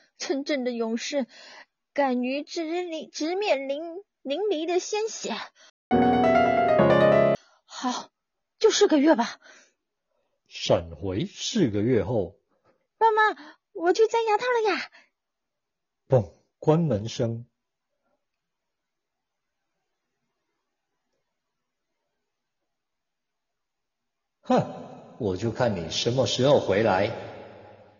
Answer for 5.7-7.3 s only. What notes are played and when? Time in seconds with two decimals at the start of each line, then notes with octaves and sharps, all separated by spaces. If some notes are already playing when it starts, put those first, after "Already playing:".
5.91 E2 B2 F#3 A#3 C#4 F#5
6.02 F#5
6.13 F#5
6.24 E5
6.35 F5
6.46 E5
6.57 F5
6.68 D#5
6.79 C#3 F3 G#3 C#5
6.90 D5
7.00 D#5
7.12 E5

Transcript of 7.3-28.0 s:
好，就四个月吧。闪回四个月后，爸妈，我去摘牙套了呀。嘣，关门声。哼，我就看你什么时候回来。